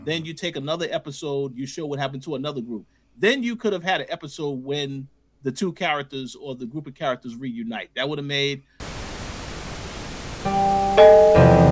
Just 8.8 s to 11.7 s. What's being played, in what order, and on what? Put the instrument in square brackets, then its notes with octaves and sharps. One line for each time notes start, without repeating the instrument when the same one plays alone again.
[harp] G3
[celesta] A4 D#5 G#5
[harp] E2 C3 F3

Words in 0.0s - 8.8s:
Then you take another episode, you show what happened to another group. Then you could have had an episode when the two characters or the group of characters reunite. That would have made